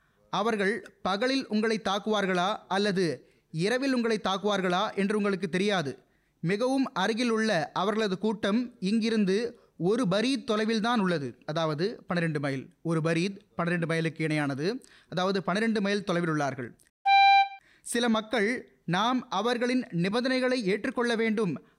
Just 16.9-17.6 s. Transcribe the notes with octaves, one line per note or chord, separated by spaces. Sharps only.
G5